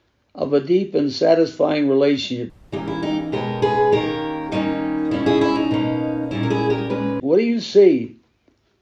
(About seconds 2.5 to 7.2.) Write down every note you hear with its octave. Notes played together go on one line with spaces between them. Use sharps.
E3 A#3 C#4 D#4 G4
E4
D#4 G4
B2 G#3 C#4 G4 A#4
G#4 B4
D#3 A#3 C#4 G4 A#4
D#3 G3 A#3 C#4 D#4
B2 G3 C#4 E4
E4 G#4
E4
D#4
B2 A#3 C#4
A#2 G3 C#4 E4
A#4
E4 G#4
G4 A#4
A#2 G#3 C#4 G#4 B4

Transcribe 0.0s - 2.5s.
of a deep and satisfying relationship?